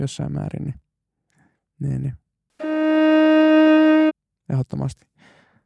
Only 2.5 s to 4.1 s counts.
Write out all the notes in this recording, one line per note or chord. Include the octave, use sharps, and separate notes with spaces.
D#4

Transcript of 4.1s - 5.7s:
ehdottomasti.